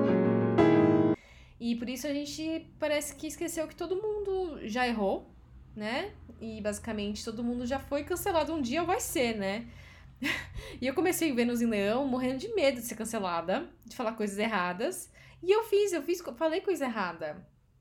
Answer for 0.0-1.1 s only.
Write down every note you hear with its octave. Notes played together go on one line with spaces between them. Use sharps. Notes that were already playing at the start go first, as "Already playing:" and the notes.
Already playing: A#2 G#3 C#4
F#3
A#2
A#2
D#3 E4 G#4
G#2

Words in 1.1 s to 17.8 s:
E por isso a gente parece que esqueceu que todo mundo já errou, né? E basicamente todo mundo já foi cancelado um dia vai ser, né? e eu comecei Vênus em Leão morrendo de medo de ser cancelada, de falar coisas erradas. E eu fiz, eu fiz, falei coisa errada.